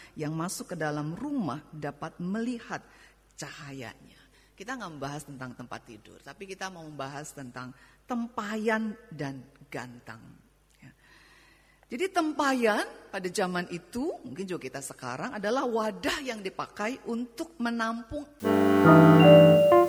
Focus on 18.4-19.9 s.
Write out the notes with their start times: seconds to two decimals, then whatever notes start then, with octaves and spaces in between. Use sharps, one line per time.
18.44 G2 A3
18.85 E3 D#4 E5 D#6 F6
19.20 D5 F#5 F7
19.72 F4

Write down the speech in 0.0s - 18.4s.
yang masuk ke dalam rumah dapat melihat cahayanya. Kita nggak membahas tentang tempat tidur, tapi kita mau membahas tentang tempayan dan gantang. Jadi tempayan pada zaman itu, mungkin juga kita sekarang adalah wadah yang dipakai untuk menampung